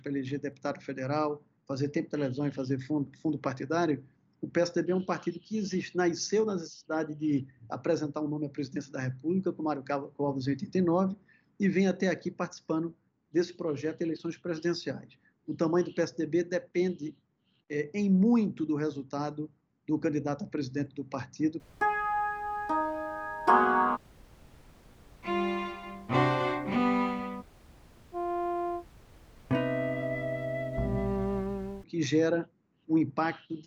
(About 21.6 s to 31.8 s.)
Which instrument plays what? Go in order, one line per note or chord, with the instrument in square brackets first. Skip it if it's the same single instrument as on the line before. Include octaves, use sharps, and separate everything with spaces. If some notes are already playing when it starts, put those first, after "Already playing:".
[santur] G#4
D#4
F#3 G#3 A#3 B3
[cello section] G3 F4
C3 D4 F#4 C5
G3 B3
[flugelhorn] F4
[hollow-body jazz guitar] C3 B3 D#4 [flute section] E5
[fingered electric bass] A#1 B2 [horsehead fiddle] G3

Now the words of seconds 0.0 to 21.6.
para eleger deputado federal, fazer tempo de televisão e fazer fundo, fundo partidário. O PSDB é um partido que existe, nasceu na necessidade de apresentar um nome à presidência da República, com Mário Covas em 89, e vem até aqui participando desse projeto de eleições presidenciais. O tamanho do PSDB depende é, em muito do resultado do candidato a presidente do partido,